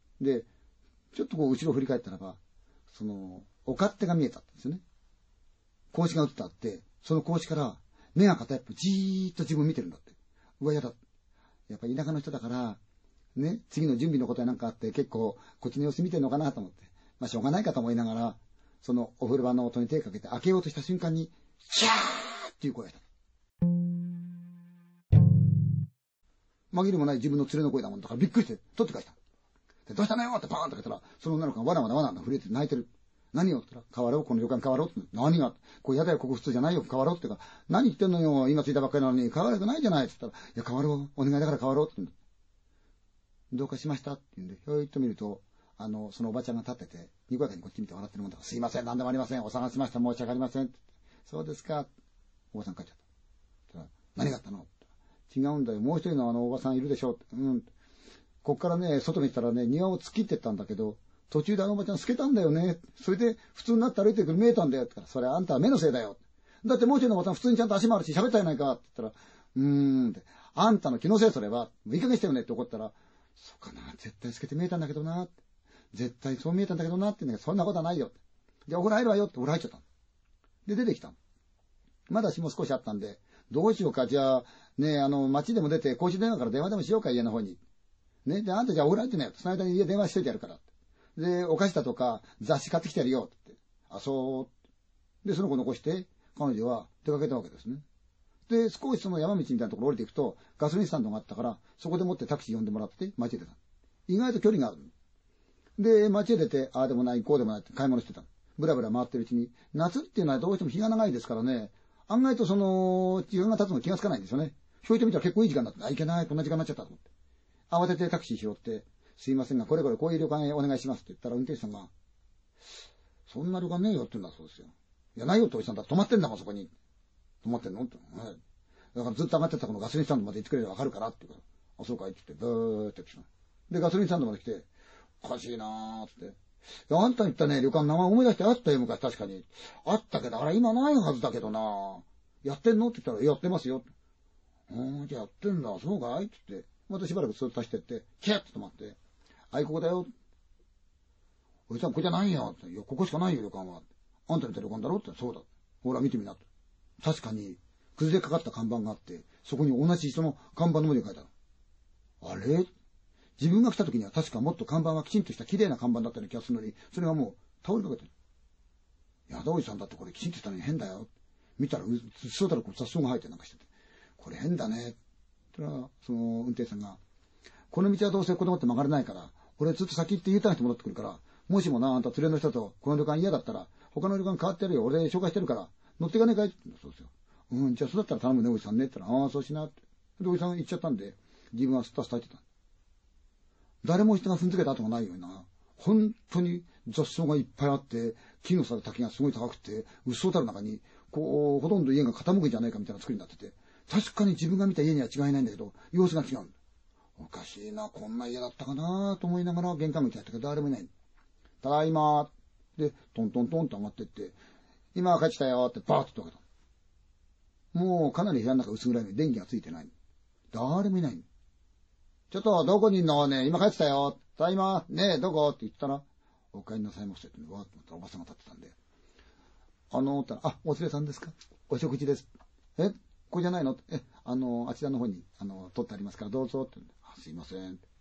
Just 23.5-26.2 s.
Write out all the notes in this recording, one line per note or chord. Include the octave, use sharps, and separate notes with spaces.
F3
G#2 B2 D3 F3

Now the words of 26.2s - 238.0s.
紛れもない自分の連れの声だもんだからびっくりして、取って返した。で、どうしたのよってパーンと開けたら、その女の子がわらわらわらわら震えて泣いてる。何よって言ったら、変わろうこの旅館変わろうって何が？これやだよ、ここ普通じゃないよ、変わろうってか、何言ってんのよ、今着いたばっかりなのに、変わるくないじゃないって言ったら、いや、変わろう、お願いだから変わろうって言うどうかしました？って言うんで、ひょいっと見ると、あの、そのおばちゃんが立ってて、にこやかにこっち見て笑ってるもんだから、すいません、何でもありません、お探ししました、申し訳ありません。そうですか。おばさん帰っちゃった。何があったの？違うんだよ。もう一人のあのおばさんいるでしょ。うん。こっからね、外に来たらね、庭を突っ切ってったんだけど、途中であのおばちゃん透けたんだよね。それで、普通になって歩いてくる見えたんだよ。って言ったら、それあんたは目のせいだよ。だってもう一人のおばさん普通にちゃんと足回るし喋ったやないか。って言ったら、うーんって、あんたの気のせいそれは、いい加減してよねって怒ったら、そうかな、絶対透けて見えたんだけどな。絶対そう見えたんだけどなって言うんだけど、そんなことはないよ。じゃあお風呂入るわよってお風呂入っちゃったで、出てきたまだしも少しあったんで、どうしようか、じゃあ、ねあの、街でも出て、公衆電話から電話でもしようか、家の方に。ね、で、あんたじゃあお風呂入ってねよ。その間に家電話しといてやるから。で、お菓子だとか、雑誌買ってきてやるよ。って。あ、そう。で、その子残して、彼女は出かけたわけですね。で、少しその山道みたいなところ降りていくと、ガソリンスタンドがあったから、そこでもってタクシー呼んでもらって、街へ出た。意外と距離がある。で、街へ出て、ああでもない、こうでもないって買い物してた。ブラブラ回ってるうちに、夏っていうのはどうしても日が長いですからね、案外とその、時間が経つの気がつかないんですよね。ひょいと見たら結構いい時間だった。あ、いけない、こんな時間になっちゃったと思って。慌ててタクシー拾って、すいませんが、これこれこういう旅館へお願いしますって言ったら運転手さんが、そんな旅館ねえよって言うんだそうですよ。いや、ないよっておじさんだ。泊まってんだもん、そこに。泊まってんの？って。はい。だからずっと上がってたこのガソリンスタンドまで行ってくれればわかるからって言うから、あ、そうかいって言って、ブーって来た。で、ガソリンスタンドまで来て、おかしいなーって。あんたに言ったね、旅館名前思い出してあったよ、昔確かに。あったけど、あれ今ないはずだけどなやってんの？って言ったら、やってますよ。うん、じゃあやってんだ、そうかい？って言って、またしばらくずっと走ってって、キャッと止まって、あい、ここだよ。おじさん、ここじゃないよ。いや、ここしかないよ、旅館は。あんたみたいな旅館だろ？って。そうだ。ほら、見てみな。確かに、崩れかかった看板があって、そこに同じその看板の上に書いてある。あれ？自分が来た時には確かもっと看板はきちんとした綺麗な看板だったような気がするのに、それがもう倒れかけてる。宿おじさんだってこれきちんとしたのに変だよ。見たら、うっそうたらこう雑草が生えてなんかしてて。これ変だね。それは、その運転手さんが、この道はどうせ子供って曲がれないから、俺ずっと先行って U ターンして戻ってくるから、もしもな、あんた連れの人とこの旅館嫌だったら、他の旅館変わってやるよ。俺紹介してるから、乗っていかねえかいって言うんだそうですよ。うん、じゃあそうだったら頼むね、おじさんね。って言ったら、ああ、そうしなって。で、おじさん行っちゃったんで、自分はすったすたってた。誰も人が踏んづけた跡がないような、本当に雑草がいっぱいあって、木のさ滝がすごい高くて、うっそうたる中に、こう、ほとんど家が傾くんじゃないかみたいな作りになってて、確かに自分が見た家には違いないんだけど、様子が違う。おかしいな、こんな家だったかなと思いながら玄関口に入ったけど誰もいない。ただいまで、トントントンと上がってって、今帰ってきたよってバーッと開けた。もうかなり部屋の中薄暗いのに電気がついてない。誰もいない。ちょっと、どこにいんの？ね、今帰ってたよ。ただいま、ねえ、どこ？って言ったら、お帰りなさいませって、わーっと思ったらおばさんが立ってたんで。あの、ってあ、お連れさんですか？お食事です。え？ここじゃないの？え、あの、あちらの方に、あの、取ってありますから、どうぞって。あ、すいません。